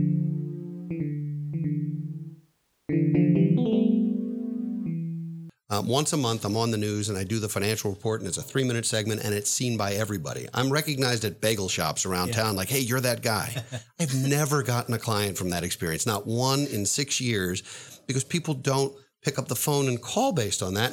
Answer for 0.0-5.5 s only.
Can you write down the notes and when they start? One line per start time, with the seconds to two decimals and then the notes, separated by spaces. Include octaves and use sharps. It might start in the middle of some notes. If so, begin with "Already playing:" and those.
Already playing: D3 F3
0.91 E3
1.00 D3
1.53 E3
1.64 D3
2.89 D3
2.92 E3
3.15 D3 F3
3.35 E3 G3
3.57 B3
3.66 A3
3.72 G3 B3
4.86 E3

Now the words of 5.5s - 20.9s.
Um, once a month, I'm on the news and I do the financial report, and it's a three minute segment and it's seen by everybody. I'm recognized at bagel shops around yeah. town, like, hey, you're that guy. I've never gotten a client from that experience, not one in six years, because people don't pick up the phone and call based on that.